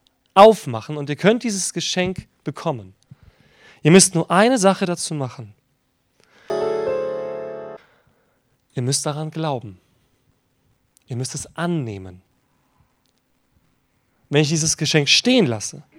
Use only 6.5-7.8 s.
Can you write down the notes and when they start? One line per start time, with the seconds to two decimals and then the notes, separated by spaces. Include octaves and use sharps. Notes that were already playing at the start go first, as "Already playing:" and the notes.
Already playing: D3 F#3 A3 C#4 E4 F#4 G#4
6.61 A4
6.86 C5